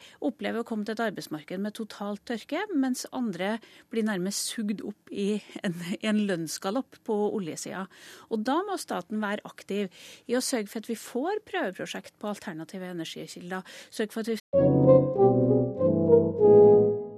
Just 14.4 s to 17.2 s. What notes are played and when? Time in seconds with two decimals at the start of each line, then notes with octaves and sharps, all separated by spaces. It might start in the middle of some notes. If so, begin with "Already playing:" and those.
14.54 F2 C#3 F#3 B3 D#4 C#5
14.85 C5
15.16 C2 B2 G3 C4 G4
15.47 G#4
15.78 G2 E3 A3 C5
16.09 A#4
16.39 A#1 A2 E3 G#3 B3 G#4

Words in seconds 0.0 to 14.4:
opplever å komme til et arbeidsmarked med totalt tørke, mens andre blir nærmest sugd opp i en, en lønnsgalopp på oljesida. Og da må staten være aktiv i å sørge for at vi får prøveprosjekt på alternative energikilder, sørge for at vi